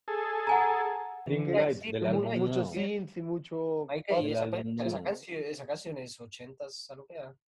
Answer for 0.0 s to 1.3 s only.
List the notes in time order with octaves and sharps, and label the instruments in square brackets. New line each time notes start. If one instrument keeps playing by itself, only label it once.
[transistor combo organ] G#4 A4
[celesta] F#5 G#5 A#5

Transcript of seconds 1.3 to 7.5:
Blinding Lights sí, del álbum Mucho nuevo. synth y mucho... Marica, pop. y esa, esa canción, esa canción es 80s, a lo que da.